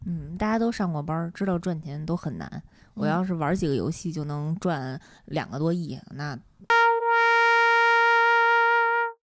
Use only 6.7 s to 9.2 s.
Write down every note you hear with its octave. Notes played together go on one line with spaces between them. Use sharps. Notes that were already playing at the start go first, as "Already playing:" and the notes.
Already playing: A#4
A#4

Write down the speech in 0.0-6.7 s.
嗯，大家都上过班儿，知道赚钱都很难。我要是玩几个游戏就能赚两个多亿，那